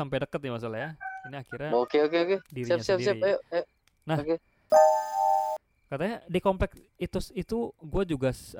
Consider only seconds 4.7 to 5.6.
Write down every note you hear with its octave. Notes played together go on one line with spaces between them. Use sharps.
D#5 G5 A5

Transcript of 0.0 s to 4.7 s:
sampai deket nih masalah ya. Ini akhirnya oke oke oke. siap siap siap. sendiri. Ayo ayo. Nah, oke